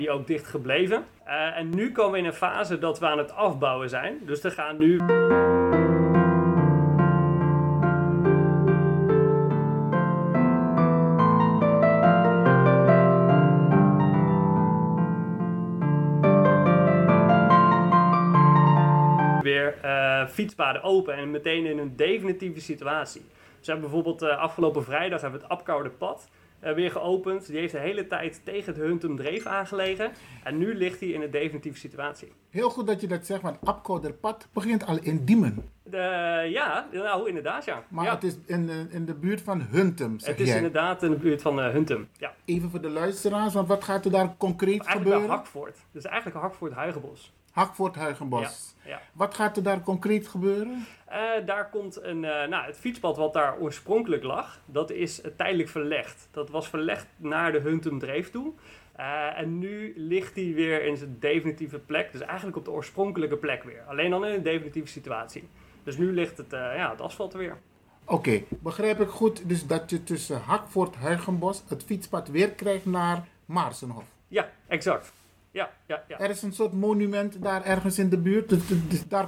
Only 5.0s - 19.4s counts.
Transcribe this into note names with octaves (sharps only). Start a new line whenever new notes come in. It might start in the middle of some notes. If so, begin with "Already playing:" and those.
Already playing: F3
A#4
F2
E3 E4
F3
D3
F3
D3
F3 F4
D3 G4
F3 G4
D3 A4
A2 A4
F3 C5
E2 E5
E3 D6
A2 C6
A#5
E3 D5
E5
F3 F5
A#4
C3 C5
D5
F3 E5
D3 F5
G2 G5
A#5
E3
A5
A2
F3
F3
D3
G2 D5
C5
F3 D5
E5
A2 D5
F5
F3 C6
A#5
F3 C6
D6
D3 C6
A#5
A#5
F3 A5
D3 G5